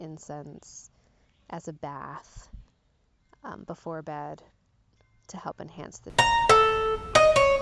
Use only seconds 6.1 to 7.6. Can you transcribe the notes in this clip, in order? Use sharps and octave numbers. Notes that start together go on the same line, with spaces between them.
A#5
A4
D#5
C#5